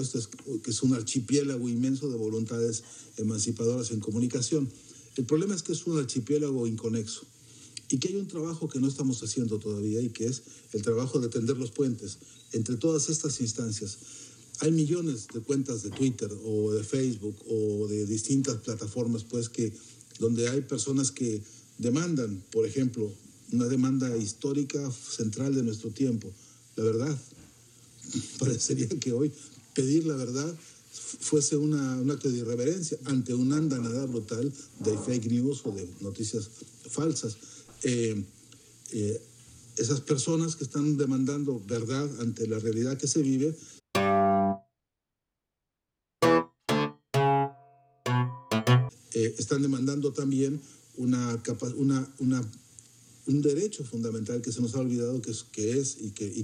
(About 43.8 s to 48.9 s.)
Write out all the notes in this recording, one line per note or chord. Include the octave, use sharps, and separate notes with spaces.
G2 G3
E2 E3
D2 D3
C#3
B2
A2
B2